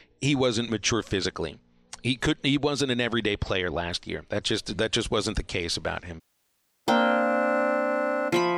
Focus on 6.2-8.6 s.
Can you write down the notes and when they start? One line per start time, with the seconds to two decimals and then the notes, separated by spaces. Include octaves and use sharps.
6.88 A#3 C4 D4 G5
8.32 F3 E5 B5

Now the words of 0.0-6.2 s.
he wasn't mature physically. He could he wasn't an everyday player last year. That just that just wasn't the case about him.